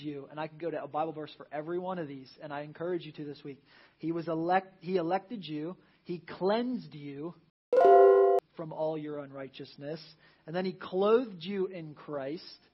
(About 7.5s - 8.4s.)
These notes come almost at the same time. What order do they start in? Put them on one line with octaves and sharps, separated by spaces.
B4 C5 F5 G4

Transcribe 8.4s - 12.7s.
from all your unrighteousness. And then he clothed you in Christ.